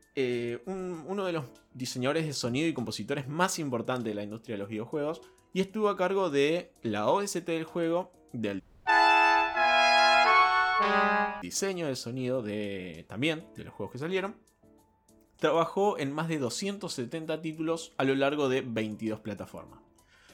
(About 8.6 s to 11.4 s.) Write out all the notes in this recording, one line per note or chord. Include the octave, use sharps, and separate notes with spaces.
E4 G#4 F#5 A5
B3 F4 E5 F5 G#5
F#4 A4 F#5 C#6
G3 G#3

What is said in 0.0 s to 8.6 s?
eh, uno de los diseñadores de sonido y compositores más importantes de la industria de los videojuegos y estuvo a cargo de la OST del juego, del